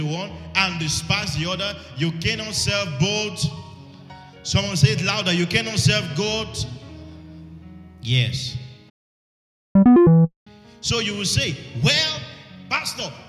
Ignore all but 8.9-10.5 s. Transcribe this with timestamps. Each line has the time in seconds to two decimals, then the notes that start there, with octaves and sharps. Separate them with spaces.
9.75 G3
9.86 B3
9.96 F4
10.07 E3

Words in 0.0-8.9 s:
the one and despise the other. You cannot serve both. Someone say it louder. You cannot serve God. Yes.